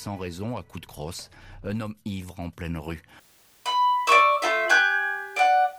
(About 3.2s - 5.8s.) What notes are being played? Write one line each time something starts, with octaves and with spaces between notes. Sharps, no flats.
B5
D5 D#5 C#6 E6
A3 F4 E5
G4 G#5 F#6 G6
D5 F#5